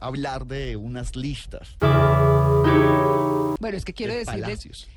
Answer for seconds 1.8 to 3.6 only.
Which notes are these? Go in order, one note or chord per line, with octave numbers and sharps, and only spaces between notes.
E2 C#3 E4 E5 B5 D6
D#4 E4 G4 B4 C#5 D6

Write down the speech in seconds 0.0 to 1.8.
hablar de unas listas.